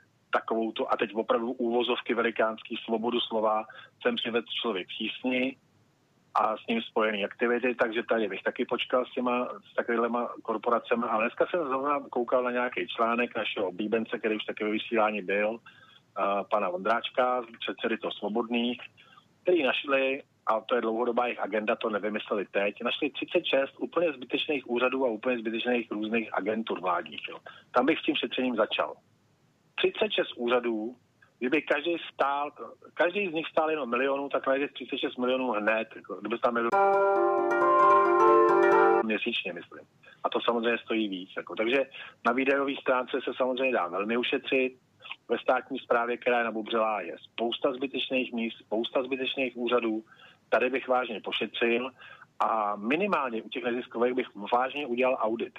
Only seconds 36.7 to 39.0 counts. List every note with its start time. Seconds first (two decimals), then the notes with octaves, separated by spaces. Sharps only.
36.72 G3 A#4
36.93 G3
37.16 F4
37.38 D4
37.51 A#4
37.61 G3 C5
37.79 G3 C5
37.90 A#4
38.05 F4
38.20 A4
38.27 D4
38.49 G3 G4
38.63 A#4
38.71 G3 A4